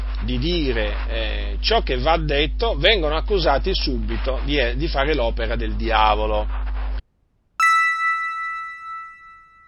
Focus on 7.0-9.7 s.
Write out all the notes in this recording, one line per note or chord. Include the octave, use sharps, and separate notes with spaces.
E6 B6